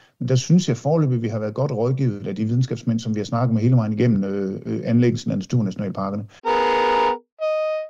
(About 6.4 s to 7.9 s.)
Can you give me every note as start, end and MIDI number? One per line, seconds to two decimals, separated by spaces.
6.46 7.09 59
6.46 7.09 68
6.46 7.09 70
7.41 7.82 75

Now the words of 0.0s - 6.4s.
Men der synes jeg forløbig, vi har været godt rådgivet af de videnskabsmænd, som vi har snakket med hele vejen igennem øh, øh anlæggelsen af naturnationalparkerne.